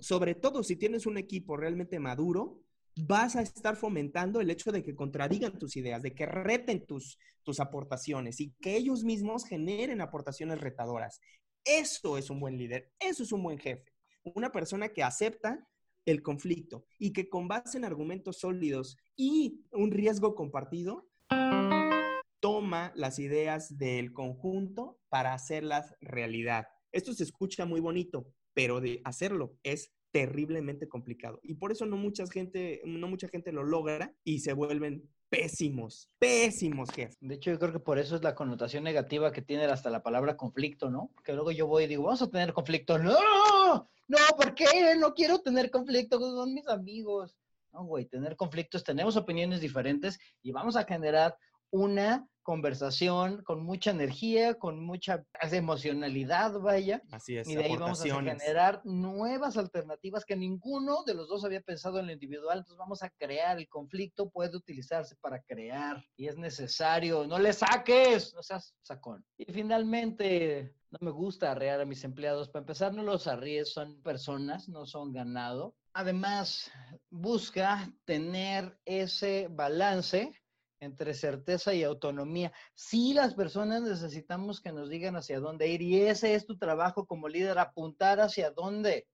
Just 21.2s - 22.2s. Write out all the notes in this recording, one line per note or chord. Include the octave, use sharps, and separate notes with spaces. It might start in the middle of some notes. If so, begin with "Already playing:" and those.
C4
G3
D#4
C5